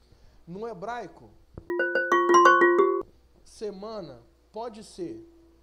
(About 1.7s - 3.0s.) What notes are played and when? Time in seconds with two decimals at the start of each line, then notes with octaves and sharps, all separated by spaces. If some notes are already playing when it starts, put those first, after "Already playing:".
Already playing: F4
1.79 C5
1.95 C5
2.12 F4 C#6
2.29 F4
2.34 C6
2.45 C5 C#6
2.61 F4
2.79 G4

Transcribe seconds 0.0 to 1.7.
No hebraico,